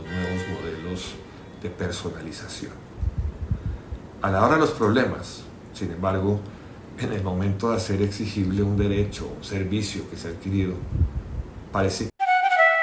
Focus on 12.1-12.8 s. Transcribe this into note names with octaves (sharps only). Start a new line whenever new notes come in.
G5
F#5
G5
F#5
E5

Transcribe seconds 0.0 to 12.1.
nuevos modelos de personalización. A la hora de los problemas, sin embargo, en el momento de hacer exigible un derecho un servicio que se ha adquirido, parece